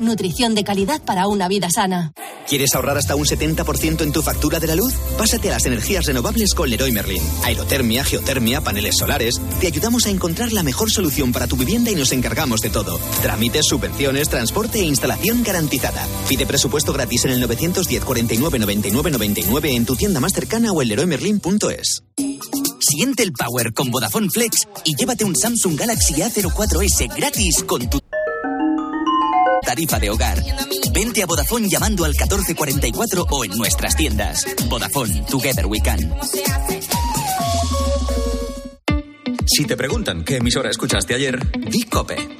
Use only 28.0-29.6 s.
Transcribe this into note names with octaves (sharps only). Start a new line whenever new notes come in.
D#5
A#4
C#4
D#4
D#6
E4
C6
A5
F#5
C5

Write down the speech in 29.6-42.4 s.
tarifa de hogar. Vente a Vodafone llamando al 1444 o en nuestras tiendas. Vodafone, Together We Can. Si te preguntan qué emisora escuchaste ayer, di Cope.